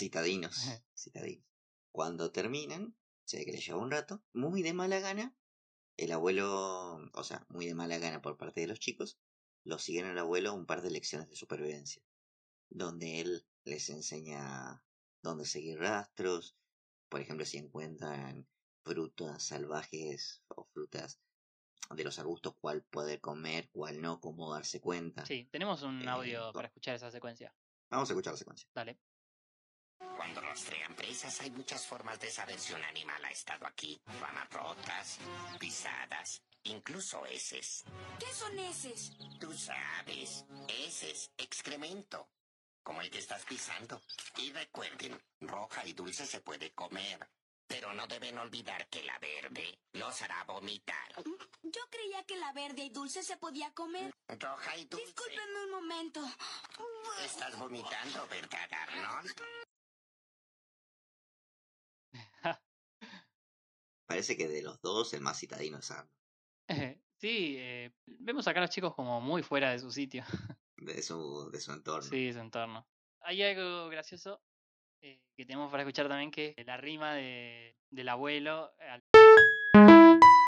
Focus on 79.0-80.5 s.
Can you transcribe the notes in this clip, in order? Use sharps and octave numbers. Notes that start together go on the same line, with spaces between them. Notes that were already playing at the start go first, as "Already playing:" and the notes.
A4
G#6
G#3
E4
B5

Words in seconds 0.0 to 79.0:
Citadinos, citadinos. Cuando terminan, se ve que les lleva un rato, muy de mala gana, el abuelo, o sea, muy de mala gana por parte de los chicos, lo siguen al abuelo un par de lecciones de supervivencia, donde él les enseña dónde seguir rastros, por ejemplo, si encuentran frutas salvajes o frutas de los arbustos, cuál poder comer, cuál no, cómo darse cuenta. Sí, tenemos un Eh, audio para escuchar esa secuencia. Vamos a escuchar la secuencia. Dale. Cuando rastrean presas hay muchas formas de saber si un animal ha estado aquí. Ramas rotas, pisadas, incluso heces. ¿Qué son eses? Tú sabes, heces, excremento, como el que estás pisando. Y recuerden, roja y dulce se puede comer, pero no deben olvidar que la verde los hará vomitar. Yo creía que la verde y dulce se podía comer. Roja y dulce. Discúlpenme un momento. Estás vomitando, ¿verdad, Arnold? Parece que de los dos el más citadino es Arnold, sí, eh, vemos acá a los chicos como muy fuera de su sitio. de su, de su entorno. Sí, su entorno. Hay algo gracioso eh, que tenemos para escuchar también, que es la rima de, del abuelo eh, al